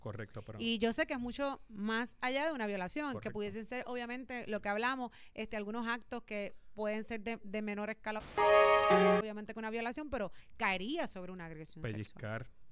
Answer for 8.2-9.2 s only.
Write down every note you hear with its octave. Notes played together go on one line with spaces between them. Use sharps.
G#4 C#5 D#5 A#5 D6
F#3 G4 G#4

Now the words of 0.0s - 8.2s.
Correcto, pero Y yo sé que es mucho más allá de una violación, que pudiesen ser, obviamente, lo que hablamos, este, algunos actos que pueden ser de, de menor escala,